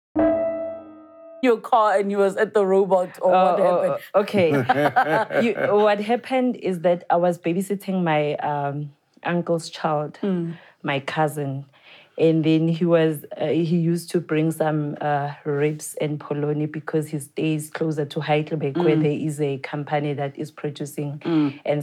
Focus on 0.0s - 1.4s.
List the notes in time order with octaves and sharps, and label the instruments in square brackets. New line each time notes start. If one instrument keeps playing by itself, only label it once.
[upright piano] D#4 E5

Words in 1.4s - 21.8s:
your car and you was at the robot or what Oh, happened? oh, okay. you, what happened is that I was babysitting my um, uncle's child, Hmm. my cousin, and then he was uh, he used to bring some uh, ribs and polony because he stays closer to Heidelberg, where Hmm. there is a company that is producing and